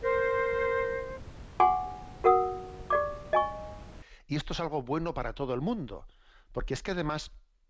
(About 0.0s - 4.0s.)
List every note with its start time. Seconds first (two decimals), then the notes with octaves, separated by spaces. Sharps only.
0.03 A#4 C5
1.60 G4 F#5 G#5 C6 D6
2.24 F#4 A#4 F#5 D#6
2.90 G4 D5 D6
3.33 D#5 G#5 C#6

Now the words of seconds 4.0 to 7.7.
Y esto es algo bueno para todo el mundo, porque es que además